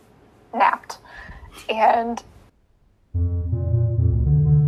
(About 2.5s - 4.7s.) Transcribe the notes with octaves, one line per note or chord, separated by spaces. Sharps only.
F2
A#2
A#2
F2
D2
D3
D3